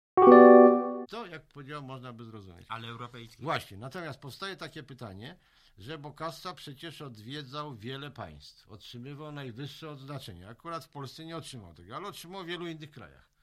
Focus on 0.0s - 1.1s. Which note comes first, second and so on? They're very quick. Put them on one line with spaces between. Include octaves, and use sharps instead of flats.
F#4 G4 B3 D5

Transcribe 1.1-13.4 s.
To, jak powiedziałem, można by zrozumieć. Ale europejski. Właśnie, natomiast powstaje takie pytanie, że Bokassa przecież odwiedzał wiele państw, otrzymywał najwyższe odznaczenia. Akurat w Polsce nie otrzymał tego, ale otrzymał w wielu innych krajach.